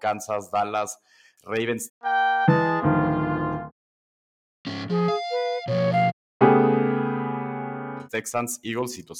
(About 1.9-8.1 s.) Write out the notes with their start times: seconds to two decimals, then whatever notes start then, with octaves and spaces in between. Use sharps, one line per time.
2.03 A#3 G5
2.48 E3 G#3 G#4 A5
2.82 D1 D#3 F3 F4
4.67 G#2 C#4
4.90 F3 G#4
5.08 F5
5.31 B4
5.68 B2 F3 C#5
5.93 F5
6.41 C#3 A3 B3 G4 G#4